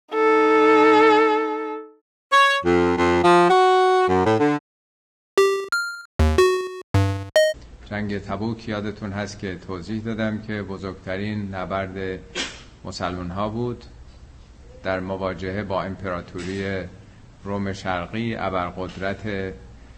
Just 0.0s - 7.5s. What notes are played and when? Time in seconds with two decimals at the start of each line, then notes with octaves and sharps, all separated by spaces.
0.14 D#4 A4
2.32 C#5
2.65 F2
2.98 F2
3.24 F3
3.50 F#4
4.08 F#2
4.26 A2
4.40 D3
5.38 G4
5.72 F6
6.19 D#2
6.38 F#4
6.94 G2
7.36 D#5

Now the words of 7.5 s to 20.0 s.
جنگ تبوک یادتون هست که توضیح دادم که بزرگترین نبرد مسلمان ها بود در مواجهه با امپراتوری روم شرقی ابرقدرت